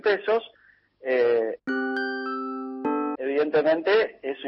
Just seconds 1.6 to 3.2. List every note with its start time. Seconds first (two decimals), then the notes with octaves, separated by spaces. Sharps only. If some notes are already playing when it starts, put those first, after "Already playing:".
1.67 C4 G4 F#6
1.97 G6
2.26 E6
2.85 B3 D4 A4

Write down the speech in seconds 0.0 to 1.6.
pesos, eh,